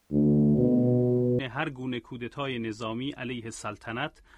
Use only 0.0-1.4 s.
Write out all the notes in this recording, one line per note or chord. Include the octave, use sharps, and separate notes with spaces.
D2
B2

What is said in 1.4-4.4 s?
هر گونه کودتای نظامی علیه سلطنت